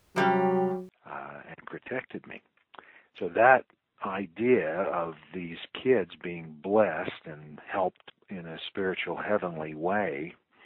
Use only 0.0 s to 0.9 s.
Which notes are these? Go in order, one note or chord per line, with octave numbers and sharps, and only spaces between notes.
C3 F#3 G3 C#4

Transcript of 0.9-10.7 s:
uh, and protected me. So that idea of these kids being blessed and helped in a spiritual heavenly way